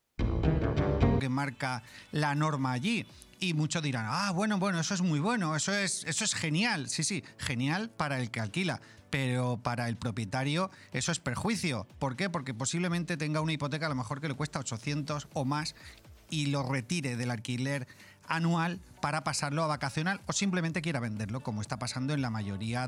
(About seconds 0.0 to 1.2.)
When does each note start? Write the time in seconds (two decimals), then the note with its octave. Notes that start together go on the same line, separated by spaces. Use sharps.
0.19 D#1 A1
0.43 C2 D#3 E3
0.62 C#2 A2
0.77 C#2 G2 D3
1.00 G1 F#2 C3 A#3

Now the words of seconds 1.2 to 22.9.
que marca la norma allí. Y muchos dirán, ah, bueno, bueno, eso es muy bueno, eso es, eso es genial. Sí, sí, genial para el que alquila, pero para el propietario eso es perjuicio. ¿Por qué? Porque posiblemente tenga una hipoteca a lo mejor que le cuesta 800 o más y lo retire del alquiler anual para pasarlo a vacacional o simplemente quiera venderlo, como está pasando en la mayoría